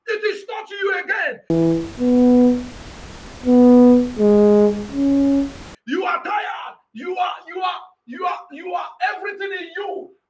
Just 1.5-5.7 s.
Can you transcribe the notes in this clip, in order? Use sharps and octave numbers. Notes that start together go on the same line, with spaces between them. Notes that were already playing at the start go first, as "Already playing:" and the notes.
Already playing: E3
B3
B3
G#3
C#4